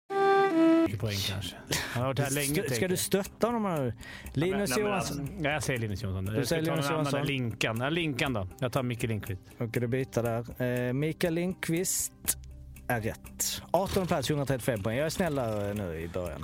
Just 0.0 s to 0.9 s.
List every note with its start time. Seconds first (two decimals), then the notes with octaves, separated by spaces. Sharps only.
0.12 G4
0.54 E4